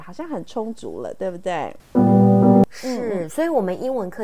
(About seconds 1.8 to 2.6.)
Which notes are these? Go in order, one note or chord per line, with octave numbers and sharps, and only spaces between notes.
A#2 G3 B3
B2 G3 A#3